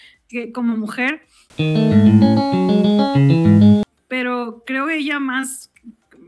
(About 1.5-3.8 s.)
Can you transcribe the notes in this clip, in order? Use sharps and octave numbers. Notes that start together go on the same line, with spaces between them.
D#3
A3
G#2
A2
C#4
C#4
F#3
G#3
G#3
C#4
C#3
E3
G#2
G#3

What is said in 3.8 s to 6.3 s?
pero creo ella más,